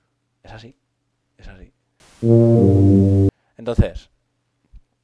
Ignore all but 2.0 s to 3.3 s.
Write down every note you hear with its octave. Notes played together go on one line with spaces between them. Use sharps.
A#2
G2
G2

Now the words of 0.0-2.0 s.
Es así, es así.